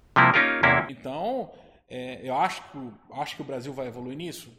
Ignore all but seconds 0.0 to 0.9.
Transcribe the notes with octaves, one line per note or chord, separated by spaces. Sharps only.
C3 F3 G3 A#3 E4
A#3 C#4 D#4 F4 G4 A#4
E2 C3 A#3 C#4 E4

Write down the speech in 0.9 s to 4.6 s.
Então, é, eu acho que, acho que o Brasil vai evoluir nisso?